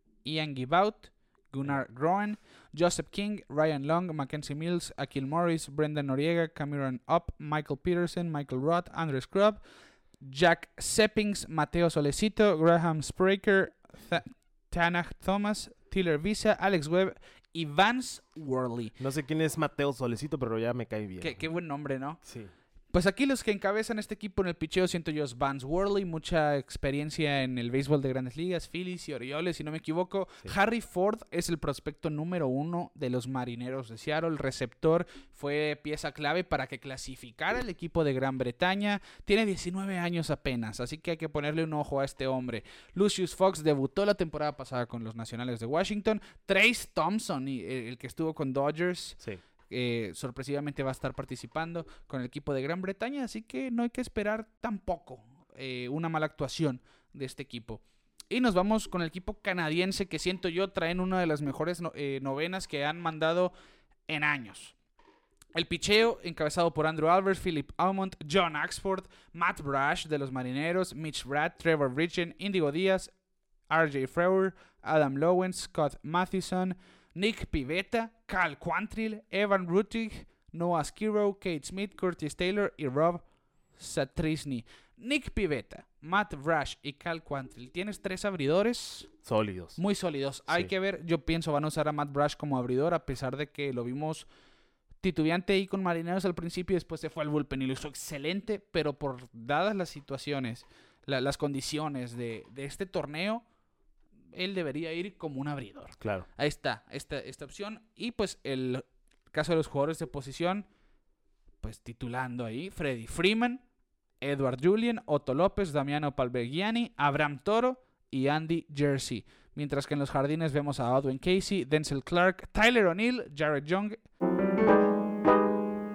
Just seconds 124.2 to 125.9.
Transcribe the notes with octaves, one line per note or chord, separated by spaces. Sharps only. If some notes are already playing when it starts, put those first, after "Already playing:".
Already playing: F3 F#3 C4 E4 A4
G3
A3
G#3 D#4 G#4 B4 D5 G5
G#3 D#4 G4 B4 D#5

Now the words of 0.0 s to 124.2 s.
Ian Gibaut, Gunnar Groen, Joseph King, Ryan Long, Mackenzie Mills, Akil Morris, Brendan Noriega, Cameron Up, Michael Peterson, Michael Roth, Andrew Scrub, Jack Seppings, Mateo Solecito, Graham Spraker, Th- Tanach Thomas, Tiller Visa, Alex Webb y Vance Worley. No sé quién es Mateo Solecito, pero ya me cae bien. Qué, qué buen nombre, ¿no? Sí. Pues aquí los que encabezan este equipo en el picheo siento yo es Vance Worley, mucha experiencia en el béisbol de grandes ligas, Phillies y Orioles, si no me equivoco. Sí. Harry Ford es el prospecto número uno de los marineros de Seattle. El receptor fue pieza clave para que clasificara el equipo de Gran Bretaña. Tiene 19 años apenas, así que hay que ponerle un ojo a este hombre. Lucius Fox debutó la temporada pasada con los Nacionales de Washington. Trace Thompson, eh, el que estuvo con Dodgers, Sí. Eh, sorpresivamente va a estar participando con el equipo de Gran Bretaña, así que no hay que esperar tampoco eh, una mala actuación de este equipo. Y nos vamos con el equipo canadiense que siento yo traen una de las mejores eh, novenas que han mandado en años. El picheo, encabezado por Andrew Albers, Philip Almond, John Axford, Matt Brash de los Marineros, Mitch Brad, Trevor Bridgen, Indigo Díaz, RJ Frewer, Adam Lowen, Scott Matheson, Nick Pivetta, Cal Quantrill, Evan Rutig, Noah Skiro, Kate Smith, Curtis Taylor y Rob Satrisny. Nick Pivetta, Matt Brash y Cal Quantrill. Tienes tres abridores Sólidos. muy sólidos. Hay que ver, yo pienso van a usar a Matt Brash como abridor, a pesar de que lo vimos titubeante ahí con Marineros al principio y después se fue al bullpen y lo hizo excelente, pero por dadas las situaciones, la- las condiciones de, de este torneo, él debería ir como un abridor. Claro. Ahí está, esta, esta opción. Y pues el caso de los jugadores de posición, pues titulando ahí, Freddy Freeman, Edward Julian, Otto López, Damiano Palvegiani, Abraham Toro y Andy Jersey. Mientras que en los jardines vemos a Odwin Casey, Denzel Clark, Tyler O'Neill, Jared Young